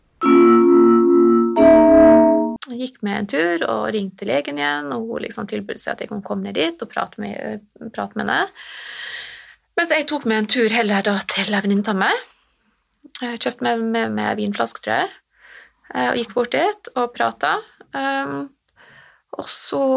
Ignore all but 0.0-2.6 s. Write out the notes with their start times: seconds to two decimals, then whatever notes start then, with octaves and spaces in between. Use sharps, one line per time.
0.21 A#3 C#4 F4 E6
1.56 A#3 C#4 D#4 G#4 E5 A#5